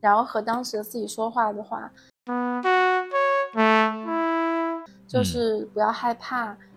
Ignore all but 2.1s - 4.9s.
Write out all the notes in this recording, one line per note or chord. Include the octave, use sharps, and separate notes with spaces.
B3
F#4
C#5
A3
E4